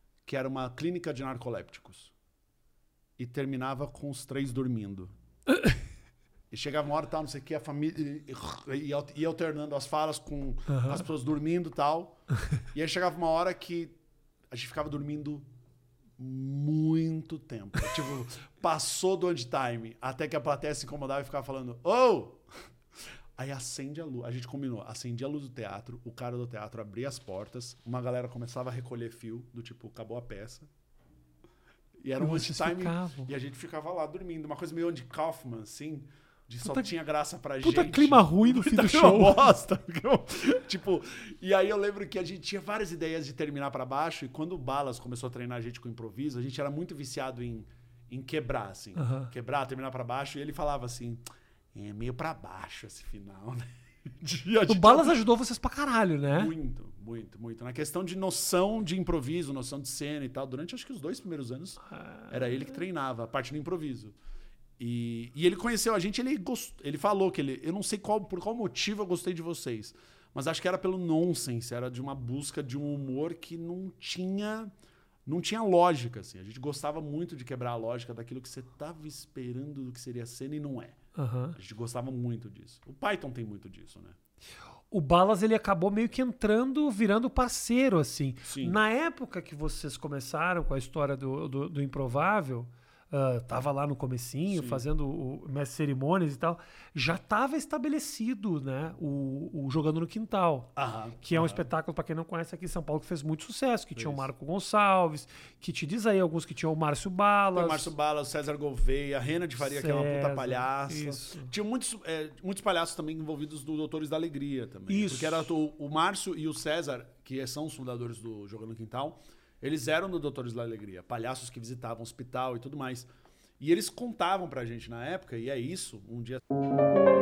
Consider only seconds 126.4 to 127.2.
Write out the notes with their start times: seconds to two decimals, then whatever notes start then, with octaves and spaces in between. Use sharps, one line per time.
126.50 C#3
126.71 C#3
126.78 D5
126.93 G3 C#5
127.06 C5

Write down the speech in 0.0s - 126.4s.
que era uma clínica de narcolépticos. E terminava com os três dormindo. E chegava uma hora e tal, não sei o que, a família. ia, alternando as falas com, com as pessoas dormindo e tal. e aí chegava uma hora que a gente ficava dormindo muito tempo. tipo, passou do end time até que a plateia se incomodava e ficava falando: Oh! Aí acende a luz. A gente combinou. Acendia a luz do teatro, o cara do teatro abria as portas, uma galera começava a recolher fio, do tipo, acabou a peça. E era um vocês time. E a gente ficava lá dormindo. Uma coisa meio Andy Kaufman, assim. De só Puta- tinha graça pra Puta gente. clima ruim no fim Puta do show. bosta. tipo, e aí eu lembro que a gente tinha várias ideias de terminar pra baixo. E quando o Balas começou a treinar a gente com improviso, a gente era muito viciado em, em quebrar, assim. Aham. Quebrar, terminar pra baixo. E ele falava assim: é meio pra baixo esse final, né? O Balas ajudou vocês pra caralho, né? muito, muito, muito. Na questão de noção de improviso, noção de cena e tal, durante acho que os dois primeiros anos era ele que treinava a parte do improviso. E, e ele conheceu a gente, ele gost... ele falou que ele, eu não sei qual por qual motivo eu gostei de vocês, mas acho que era pelo nonsense, era de uma busca de um humor que não tinha não tinha lógica assim. A gente gostava muito de quebrar a lógica daquilo que você estava esperando do que seria a cena e não é. Aham. A gente gostava muito disso. O Python tem muito disso, né? O Balas ele acabou meio que entrando, virando parceiro, assim. Sim. Na época que vocês começaram com a história do, do, do Improvável, ah, tava lá no comecinho, Sim. fazendo o mestre cerimônias e tal, já estava estabelecido, né, o, o Jogando no Quintal. Aham. Que é um aham. espetáculo, para quem não conhece aqui em São Paulo, que fez muito sucesso. Que tinha o Isso. Marco Gonçalves, que te diz aí alguns que tinham o Márcio Balas. Tem o Márcio Bala, o César Gouveia, a Rena de Faria, que é uma puta César, palhaça. isso. Tinha muitos, é, muitos palhaços também envolvidos do Doutores da Alegria também. Isso. Porque era o, o Márcio e o César, que são os fundadores do Jogando no Quintal, eles eram do Doutores da Alegria, palhaços que visitavam o hospital e tudo mais. E eles contavam pra gente na época, e é isso, um dia...